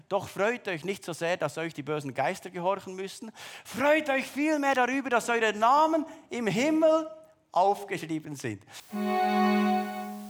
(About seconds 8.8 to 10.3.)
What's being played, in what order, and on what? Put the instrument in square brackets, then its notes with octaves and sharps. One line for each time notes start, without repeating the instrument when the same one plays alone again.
[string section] G#3 F#4 F#5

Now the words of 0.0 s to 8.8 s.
Doch freut euch nicht so sehr, dass euch die bösen Geister gehorchen müssen. Freut euch vielmehr darüber, dass eure Namen im Himmel aufgeschrieben sind.